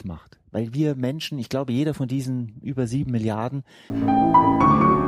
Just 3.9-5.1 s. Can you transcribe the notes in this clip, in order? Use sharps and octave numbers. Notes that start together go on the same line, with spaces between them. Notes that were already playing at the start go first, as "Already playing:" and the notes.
Already playing: A1
A1
G5
E3
B5
A1
D2 C#6
D6
F#3 C#6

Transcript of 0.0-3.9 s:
macht. Weil wir Menschen, ich glaube, jeder von diesen über sieben Milliarden